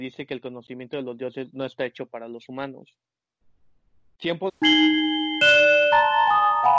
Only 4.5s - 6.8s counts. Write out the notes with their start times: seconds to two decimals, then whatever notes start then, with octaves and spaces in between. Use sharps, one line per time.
4.62 D#4 G#5 G#6 C7 F#7 G7
5.41 D5 F#6 E7 G7
5.92 A5 A#5 C6 A6
6.27 G#5 D#6
6.63 F5 F#5 G#5 B5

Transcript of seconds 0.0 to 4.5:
dice que el conocimiento de los dioses no está hecho para los humanos. Tiempo